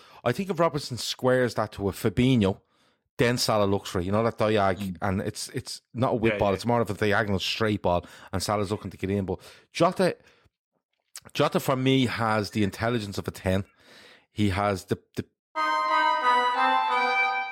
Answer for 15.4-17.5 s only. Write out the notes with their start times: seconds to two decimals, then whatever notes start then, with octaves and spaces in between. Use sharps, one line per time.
15.56 D#4 C6
15.89 D#4 B5
16.22 B3 B5
16.55 C4 A5
16.89 B3 G5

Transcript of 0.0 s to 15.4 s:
I think if Robertson squares that to a Fabinho, then Salah looks for it. You know that diag, and it's it's not a whip Yeah, ball; yeah. it's more of a diagonal straight ball, and Salah's looking to get in. But Jota, Jota for me has the intelligence of a ten. He has the, the